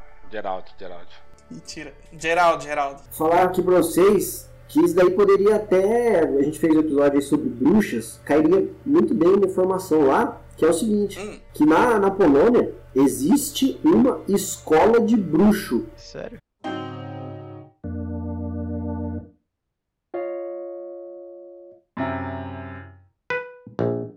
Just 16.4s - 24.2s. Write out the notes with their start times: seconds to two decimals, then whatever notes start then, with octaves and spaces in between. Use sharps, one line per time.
16.64 G#2 C#3 F#3 C4 D#4 G5
17.84 F2 A#3 D4
20.14 F4 C#5 D#5 F5
21.97 F#2 C3 E4
23.30 B4
23.79 A#1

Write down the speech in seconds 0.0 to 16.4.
Geraldo, Geraldo. Mentira. Geraldo, Geraldo. Falar aqui pra vocês que isso daí poderia até. A gente fez um episódio aí sobre bruxas, cairia muito bem uma informação lá, que é o seguinte: Hum. que na, na Polônia existe uma escola de bruxo, Sério?